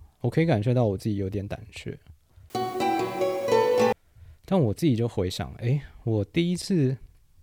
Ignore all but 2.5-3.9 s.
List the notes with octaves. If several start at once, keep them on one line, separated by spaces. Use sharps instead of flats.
F#4
E4 G5
F#3
C#5
A4 B4
G#3 A3 G4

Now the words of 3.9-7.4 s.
但我自己就回想，哎，我第一次